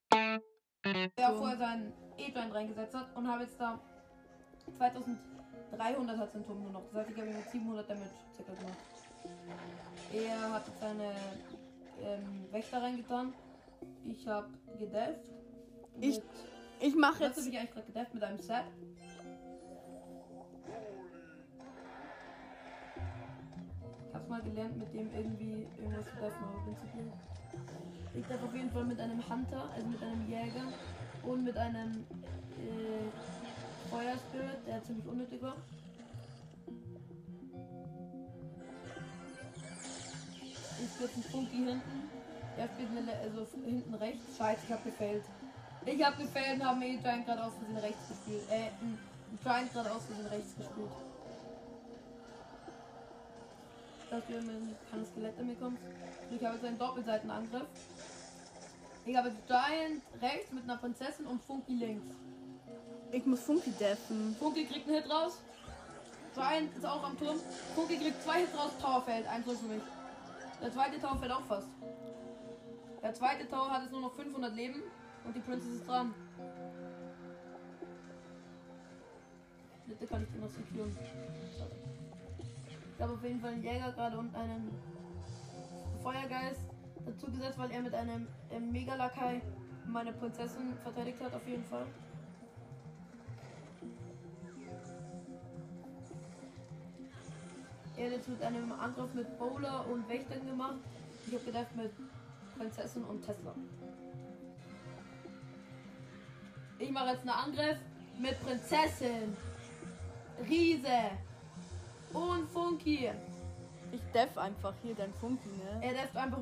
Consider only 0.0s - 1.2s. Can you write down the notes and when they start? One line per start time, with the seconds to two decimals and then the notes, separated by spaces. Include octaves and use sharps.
0.12 A3 A4
0.85 G3
0.94 F#3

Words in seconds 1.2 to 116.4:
er vorher seinen E-Joint reingesetzt hat und habe jetzt da 2300 hat Turm nur noch. Das heißt, ich habe ihm mit 700 Damage circa gemacht. Er hat seine ähm, Wächter reingetan. Ich habe gedefft. Ich- Ich mache jetzt. ich eigentlich gerade gedefft mit einem Set? Ich hab's mal gelernt, mit dem irgendwie irgendwas zu deffen, aber prinzipiell. Ich darf auf jeden Fall mit einem Hunter, also mit einem Jäger und mit einem äh, Feuerspirit, der ziemlich unnötig war. Ich spiele einen Funky hinten. Er eine, Le- also hinten rechts. Scheiße, ich hab gefailt. Ich hab gefailt und habe mir Giant gerade aus Versehen rechts gespielt. Äh, ein ein Giant gerade aus Versehen rechts gespielt. Dafür kann das Skelett an mir. Ich habe jetzt einen Doppelseitenangriff. Ich habe Giant rechts mit einer Prinzessin und Funky links. Ich muss Funky deffen. Funky kriegt einen Hit raus. Giant ist auch am Turm. Funky kriegt zwei Hits raus, Tower fällt. Ein Schuss für mich. Der zweite Tower fällt auch fast. Der zweite Tower hat jetzt nur noch 500 Leben und die Princess ist dran. Bitte kann ich den noch securen. Ich habe auf jeden Fall einen Jäger gerade und einen Feuergeist dazu gesetzt, weil er mit einem Mega-Lakai meine Prinzessin verteidigt hat, auf jeden Fall. Er hat jetzt mit einem Angriff mit Bowler und Wächtern gemacht. Ich habe gedacht mit Prinzessin und Tesla. Ich mache jetzt einen Angriff mit Prinzessin, Riese und Funky. Ich deff einfach hier dein Funky, ne? Er deft einfach